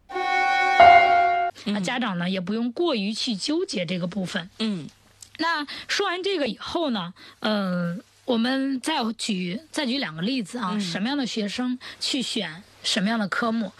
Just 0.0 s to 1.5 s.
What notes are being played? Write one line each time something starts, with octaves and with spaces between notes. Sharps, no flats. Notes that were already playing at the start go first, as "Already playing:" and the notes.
F#4 G5
F5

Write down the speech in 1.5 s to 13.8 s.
啊，家长呢也不用过于去纠结这个部分。嗯，那说完这个以后呢，嗯，我们再举再举两个例子啊，什么样的学生去选什么样的科目？